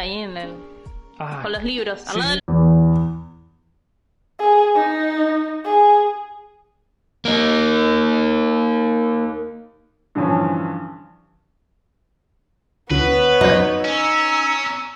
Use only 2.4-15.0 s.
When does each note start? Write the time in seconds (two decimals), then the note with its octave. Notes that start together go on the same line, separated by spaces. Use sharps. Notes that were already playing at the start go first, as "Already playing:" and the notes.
2.48 E2
4.39 G#4
4.75 D#4
5.65 G#4
7.25 A#3 D#4
10.15 G2 D3 E3 F3 C#4
12.91 D2 B3 B4 C#5
13.41 F#2 D#4 C5
13.85 C#4 A#5 E6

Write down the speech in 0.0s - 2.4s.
ahí en el, Ah, con los libros? Al sí. lado de